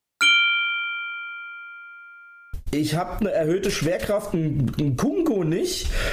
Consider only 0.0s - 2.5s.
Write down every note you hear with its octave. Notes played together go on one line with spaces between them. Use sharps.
F6 D7 G7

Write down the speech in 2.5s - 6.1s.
Ich habe eine erhöhte Schwerkraft, einen Kunko nicht.